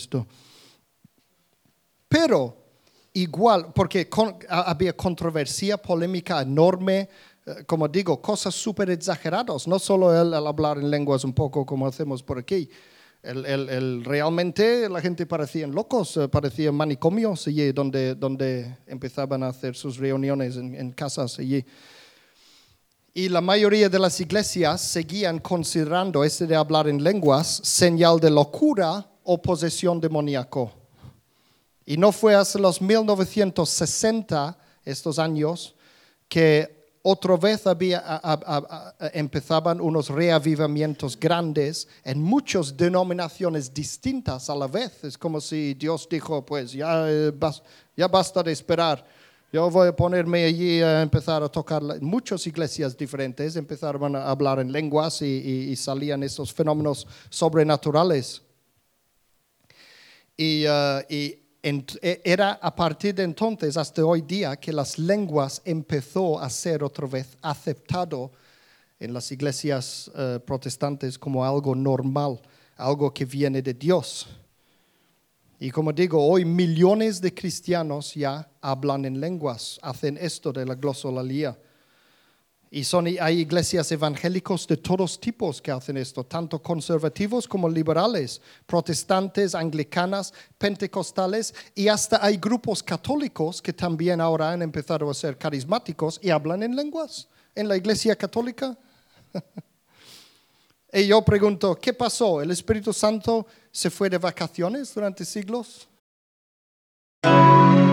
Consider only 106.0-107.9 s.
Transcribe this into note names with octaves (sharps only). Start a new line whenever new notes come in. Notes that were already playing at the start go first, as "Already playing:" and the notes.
C#3 E3 F#3 B3 E4 C#5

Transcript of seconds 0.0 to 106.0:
esto. Pero igual, porque había controversia, polémica enorme, eh, como digo, cosas súper exageradas, no solo el, hablar en lenguas un poco como hacemos por aquí. El, realmente la gente parecían locos, eh, parecían manicomios allí donde, donde empezaban a hacer sus reuniones en, en casas allí. Y la mayoría de las iglesias seguían considerando este de hablar en lenguas señal de locura o posesión demoníaco. Y no fue hasta los 1960, estos años, que otra vez había, empezaban unos reavivamientos grandes en muchas denominaciones distintas a la vez. Es como si Dios dijo, pues ya, eh, ya basta de esperar. Yo voy a ponerme allí a empezar a tocar. Muchas iglesias diferentes empezaron a hablar en lenguas y, salían esos fenómenos sobrenaturales. Y, uh, y era a partir de entonces hasta hoy día que las lenguas empezó a ser otra vez aceptado en las iglesias eh, protestantes como algo normal, algo que viene de Dios. Y como digo, hoy millones de cristianos ya hablan en lenguas, hacen esto de la glosolalia. Y son, hay iglesias evangélicos de todos tipos que hacen esto, tanto conservativos como liberales, protestantes, anglicanas, pentecostales, y hasta hay grupos católicos que también ahora han empezado a ser carismáticos y hablan en lenguas en la iglesia católica. y yo pregunto, ¿qué pasó? ¿El Espíritu Santo se fue de vacaciones durante siglos?